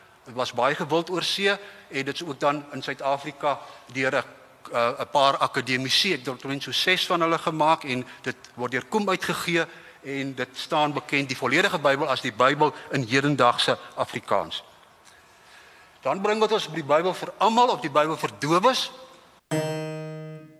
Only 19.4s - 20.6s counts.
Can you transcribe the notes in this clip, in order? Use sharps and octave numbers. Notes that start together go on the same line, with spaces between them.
D#3